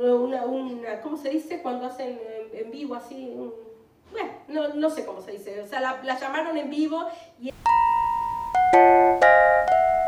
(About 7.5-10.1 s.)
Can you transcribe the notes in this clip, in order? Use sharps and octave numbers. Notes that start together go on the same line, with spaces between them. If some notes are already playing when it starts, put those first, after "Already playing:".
A#5 B5
F#5
F4 C#5 D#5 F#5 A5 C#7
C5 D#5 F5 G#5 F6 A#6
E5 F#5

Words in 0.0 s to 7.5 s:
una, una- ¿cómo se dice? Cuando hacen en, vivo así, un- bueno, no, no sé cómo se dice, o sea, la, la llamaron en vivo y